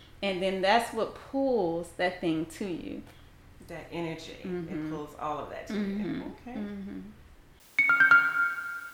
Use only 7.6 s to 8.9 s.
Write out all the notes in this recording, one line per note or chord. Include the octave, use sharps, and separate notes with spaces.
C#7
F6
G6
F6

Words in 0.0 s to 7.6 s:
and then that's what pulls that thing to you that energy mm-hmm. it pulls all of that to mm-hmm. you okay mm-hmm.